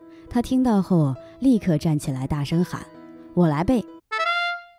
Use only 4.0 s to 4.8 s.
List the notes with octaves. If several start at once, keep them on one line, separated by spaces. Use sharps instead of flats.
A4
E5
F5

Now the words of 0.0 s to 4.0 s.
他听到后立刻站起来大声喊：“我来背，